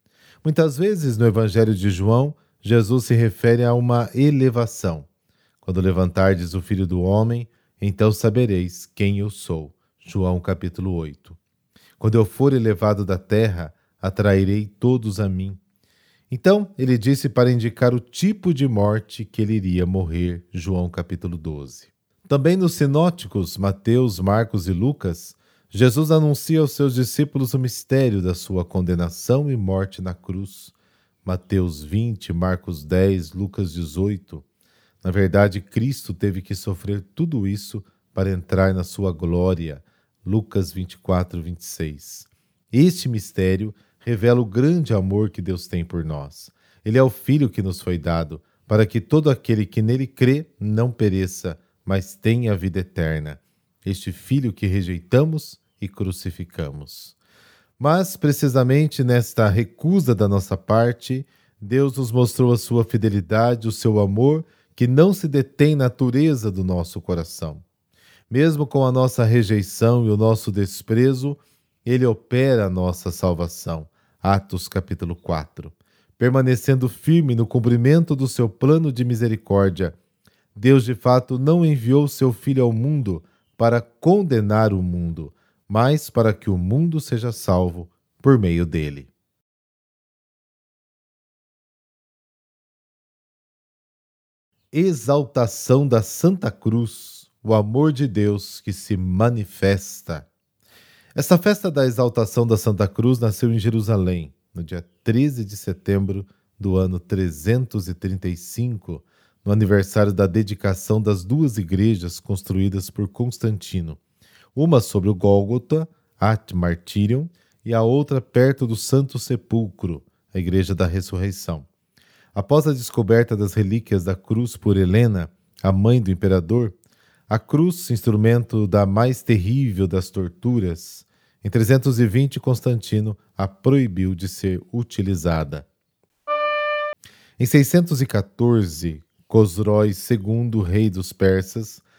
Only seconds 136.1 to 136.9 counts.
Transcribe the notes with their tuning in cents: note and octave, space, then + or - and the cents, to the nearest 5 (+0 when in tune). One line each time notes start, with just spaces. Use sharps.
D5 +25